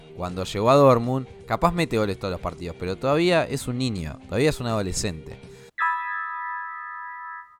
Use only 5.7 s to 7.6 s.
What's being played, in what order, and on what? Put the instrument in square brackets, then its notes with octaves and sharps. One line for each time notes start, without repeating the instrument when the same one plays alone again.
[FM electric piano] B5 D#6 E6 G#6 A6 B6